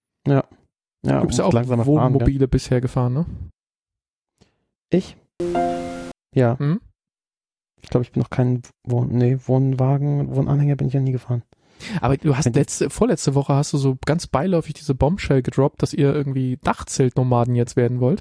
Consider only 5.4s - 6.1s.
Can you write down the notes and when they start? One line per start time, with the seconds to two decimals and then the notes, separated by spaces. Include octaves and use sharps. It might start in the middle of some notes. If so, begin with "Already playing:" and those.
Already playing: F3
5.55 C4 F5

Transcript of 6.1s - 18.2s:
Ja. Hm? Ich glaube, ich bin noch kein Wohn nee, Wohnwagen, Wohnanhänger bin ich ja nie gefahren. Aber du hast letzte, vorletzte Woche hast du so ganz beiläufig diese Bombshell gedroppt, dass ihr irgendwie Dachzeltnomaden jetzt werden wollt.